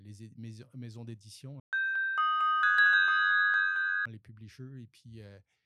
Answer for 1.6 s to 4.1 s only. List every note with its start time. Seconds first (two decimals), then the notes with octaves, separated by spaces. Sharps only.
1.73 G6
1.95 G6
2.18 D#6
2.41 D#6
2.63 F#6 G#6
2.78 G#6
2.86 F#6
2.93 G6
3.08 D#6
3.31 D#6
3.54 G6
3.76 G6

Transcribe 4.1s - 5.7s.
les publishers, et puis euh,